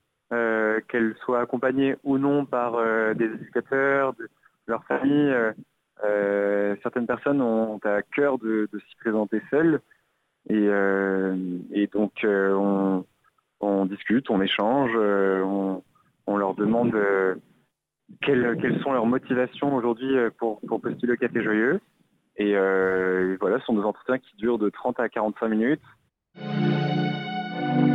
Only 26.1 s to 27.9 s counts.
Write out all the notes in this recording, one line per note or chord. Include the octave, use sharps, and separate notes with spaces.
D3 F3 G#3 F#5
D3 F3 B3 D4 F#5